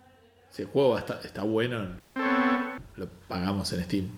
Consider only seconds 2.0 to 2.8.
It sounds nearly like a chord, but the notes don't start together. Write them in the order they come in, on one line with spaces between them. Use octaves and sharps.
C4 A4 C#5 B3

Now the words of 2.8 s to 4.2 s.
lo pagamos en Steam.